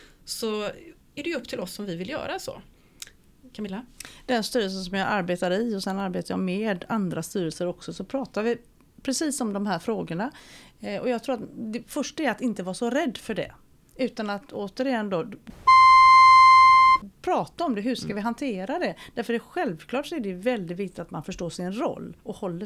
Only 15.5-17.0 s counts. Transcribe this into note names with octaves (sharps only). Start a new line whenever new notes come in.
C6